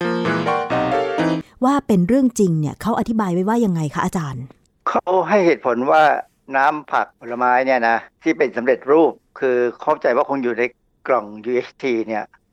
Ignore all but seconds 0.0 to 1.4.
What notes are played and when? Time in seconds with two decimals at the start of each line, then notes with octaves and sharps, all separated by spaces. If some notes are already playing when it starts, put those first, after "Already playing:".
0.01 F3 A#3
0.25 A#2 E3 G#3 A#3 F#6
0.46 A#4 D5 F#5 G5 C6 C#6
0.70 B1 C3 D#4 D#5 F#5
0.92 G4 A4 A#4 C#5 F5
1.18 E3 C4 D#4